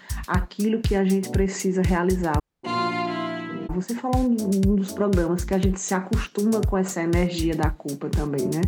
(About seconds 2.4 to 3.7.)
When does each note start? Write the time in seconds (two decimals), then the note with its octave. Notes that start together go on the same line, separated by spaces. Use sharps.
2.63 A#2 F3 A#3 D4 F4 F#4
3.07 E4
3.49 E3 G3 A#3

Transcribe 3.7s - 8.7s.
Você falou um dos programas que a gente se acostuma com essa energia da culpa também, né?